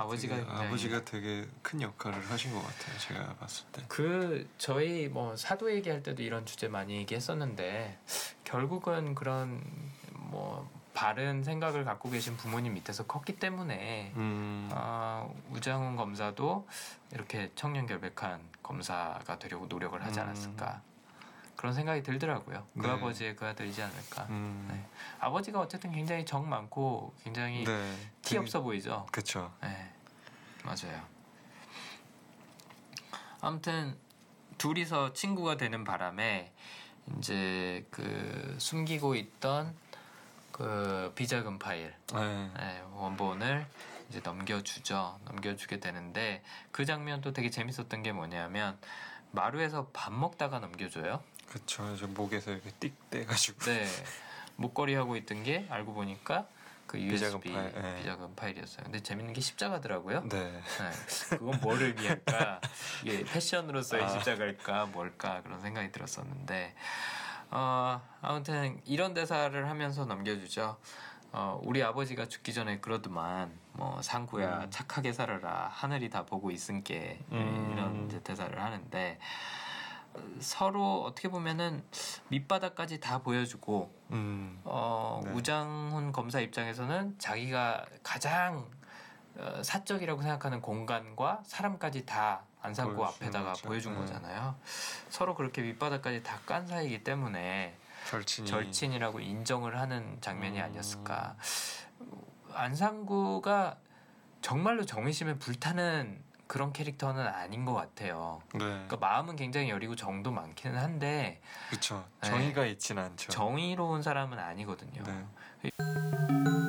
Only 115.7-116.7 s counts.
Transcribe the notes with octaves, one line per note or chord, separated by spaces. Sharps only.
D#3 G6
D#3
D3
C#4
E3 F#6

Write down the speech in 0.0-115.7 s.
아버지가 되게, 아버지가 되게 큰 역할을 하신 것 같아요. 제가 봤을 때. 그 저희 뭐 사도 얘기할 때도 이런 주제 많이 얘기했었는데 결국은 그런 뭐 바른 생각을 갖고 계신 부모님 밑에서 컸기 때문에 음. 어, 우장훈 검사도 이렇게 청년 결백한 검사가 되려고 노력을 하지 음. 않았을까. 음. 그런 생각이 들더라고요. 그 네. 아버지의 그 아들이지 않을까. 음. 네. 아버지가 어쨌든 굉장히 정 많고 굉장히 네. 티 없어 보이죠. 그렇죠. 네, 맞아요. 아무튼 둘이서 친구가 되는 바람에 이제 그 숨기고 있던 그 비자금 파일 네. 네, 원본을 이제 넘겨주죠. 넘겨주게 되는데 그 장면도 되게 재밌었던 게 뭐냐면 마루에서 밥 먹다가 넘겨줘요. 그쵸. 저 목에서 이렇게 띡 떼가지고. 네. 목걸이 하고 있던 게 알고 보니까 그 USB 비자금, 파일, 네. 비자금 파일이었어요. 근데 재밌는 게 십자가더라고요. 네. 네. 그건 뭐를 위할까? 이게 패션으로서의 아. 십자가일까 뭘까 그런 생각이 들었었는데 어, 아무튼 이런 대사를 하면서 넘겨주죠. 어, 우리 아버지가 죽기 전에 그러더만 뭐 상구야 음. 착하게 살아라 하늘이 다 보고 있은게 음. 이런 이제 대사를 하는데 서로 어떻게 보면은 밑바닥까지 다 보여주고 음. 어, 네. 우장훈 검사 입장에서는 자기가 가장 어, 사적이라고 생각하는 공간과 사람까지 다 안산구 앞에다가 거죠. 보여준 네. 거잖아요. 서로 그렇게 밑바닥까지 다깐 사이기 때문에 절친이. 절친이라고 인정을 하는 장면이 음. 아니었을까. 안상구가 정말로 정의심에 불타는 그런 캐릭터는 아닌 것 같아요. 네. 그러니까 마음은 굉장히 여리고 정도 많기는 한데, 그렇죠. 정의가 네. 있진 않죠. 정의로운 사람은 아니거든요. 네.